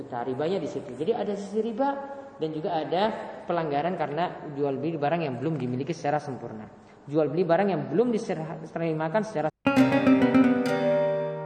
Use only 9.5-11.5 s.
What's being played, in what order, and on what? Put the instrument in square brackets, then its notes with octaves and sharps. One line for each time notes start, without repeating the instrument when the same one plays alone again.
[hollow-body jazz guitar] C#4
[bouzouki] C3 D#3 G3 A#3 [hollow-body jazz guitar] C4
[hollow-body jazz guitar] C#4
C4
B3
C4
B3
[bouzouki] D#3 G3 A#3